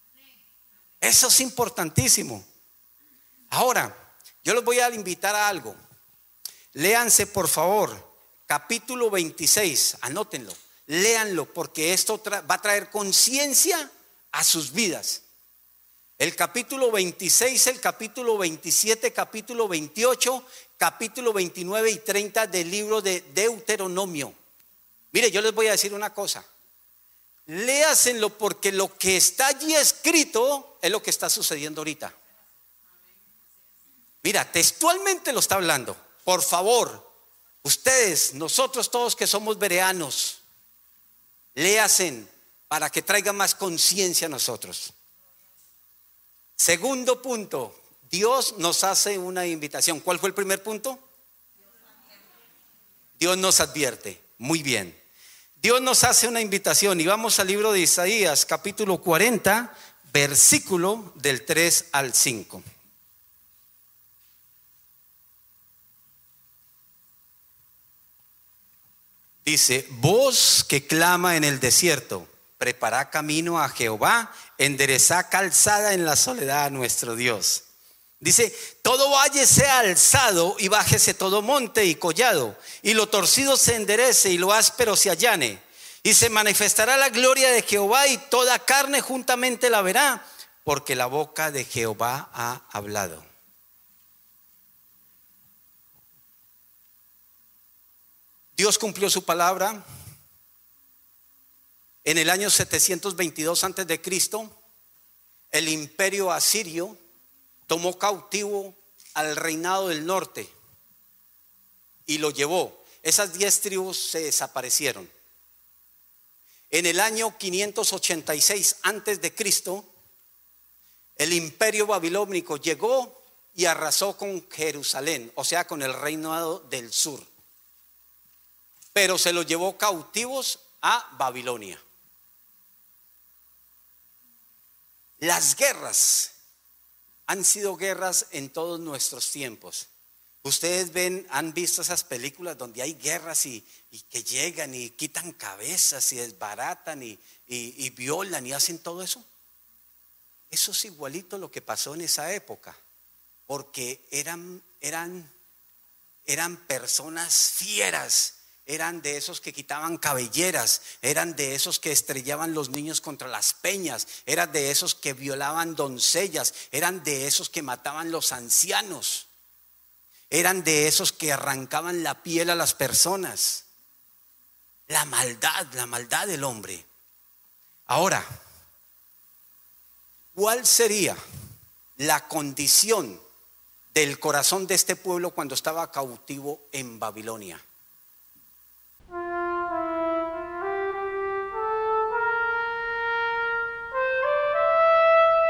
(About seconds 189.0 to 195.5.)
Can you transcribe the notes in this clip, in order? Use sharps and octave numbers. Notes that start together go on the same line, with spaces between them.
F4
E4
F4
G4
G4
A4
A#4
C5
D5
E5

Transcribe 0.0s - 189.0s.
Eso es importantísimo. Ahora, yo los voy a invitar a algo. Léanse, por favor, capítulo 26, anótenlo, léanlo, porque esto va a traer conciencia a sus vidas. El capítulo 26, el capítulo 27, capítulo 28, capítulo 29 y 30 del libro de Deuteronomio. Mire, yo les voy a decir una cosa. Léasenlo porque lo que está allí escrito es lo que está sucediendo ahorita. Mira, textualmente lo está hablando. Por favor, ustedes, nosotros todos que somos vereanos, léasen para que traiga más conciencia a nosotros. Segundo punto, Dios nos hace una invitación. ¿Cuál fue el primer punto? Dios nos advierte. Muy bien. Dios nos hace una invitación y vamos al libro de Isaías, capítulo 40, versículo del 3 al 5. Dice, voz que clama en el desierto, prepara camino a Jehová, endereza calzada en la soledad a nuestro Dios. Dice, todo valle sea alzado y bájese todo monte y collado, y lo torcido se enderece y lo áspero se allane. Y se manifestará la gloria de Jehová y toda carne juntamente la verá, porque la boca de Jehová ha hablado. Dios cumplió su palabra en el año 722 antes de Cristo. El imperio asirio tomó cautivo al reinado del norte y lo llevó. Esas diez tribus se desaparecieron. En el año 586 antes de Cristo, el imperio babilónico llegó y arrasó con Jerusalén, o sea, con el reinado del sur. Pero se los llevó cautivos a Babilonia. Las guerras han sido guerras en todos nuestros tiempos. Ustedes ven, han visto esas películas donde hay guerras y, que llegan y quitan cabezas y desbaratan y, y, violan y hacen todo eso. Eso es igualito lo que pasó en esa época, porque eran, eran, eran personas fieras eran de esos que quitaban cabelleras, eran de esos que estrellaban los niños contra las peñas, eran de esos que violaban doncellas, eran de esos que mataban los ancianos, eran de esos que arrancaban la piel a las personas. La maldad, la maldad del hombre. Ahora, ¿cuál sería la condición del corazón de este pueblo cuando estaba cautivo en Babilonia?